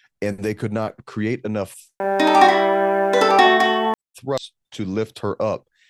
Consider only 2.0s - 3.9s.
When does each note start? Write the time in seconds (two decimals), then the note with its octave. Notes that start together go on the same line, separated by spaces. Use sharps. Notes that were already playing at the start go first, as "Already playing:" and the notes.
Already playing: G3
2.20 D#4
2.27 A4
2.35 G4
2.41 F#4
2.49 E4
3.13 B4
3.21 A4
3.30 G4
3.38 A3 F#4
3.60 F#4